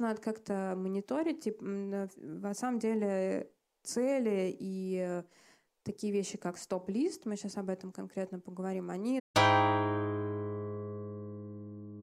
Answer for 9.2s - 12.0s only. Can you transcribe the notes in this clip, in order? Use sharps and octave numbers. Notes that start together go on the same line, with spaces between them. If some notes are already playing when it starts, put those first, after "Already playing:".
G#2 D#4 E4 G5